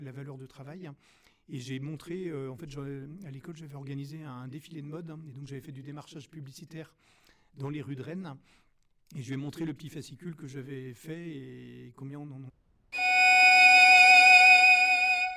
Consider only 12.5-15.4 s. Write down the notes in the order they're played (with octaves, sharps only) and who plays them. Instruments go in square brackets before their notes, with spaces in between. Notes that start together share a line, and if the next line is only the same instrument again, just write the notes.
[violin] F#5 D#7